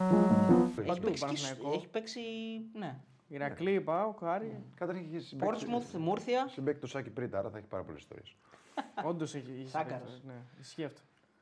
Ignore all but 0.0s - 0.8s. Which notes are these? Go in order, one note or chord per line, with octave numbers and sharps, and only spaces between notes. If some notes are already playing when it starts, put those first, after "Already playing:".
Already playing: F#3
F3 G#3
G#2
F3 B3